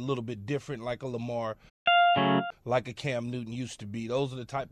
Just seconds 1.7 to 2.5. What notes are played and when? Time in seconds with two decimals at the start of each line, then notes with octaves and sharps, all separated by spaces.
1.87 F5
2.16 C#3 F#3 A3 C#4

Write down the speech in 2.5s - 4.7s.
like a Cam Newton used to be. Those are the type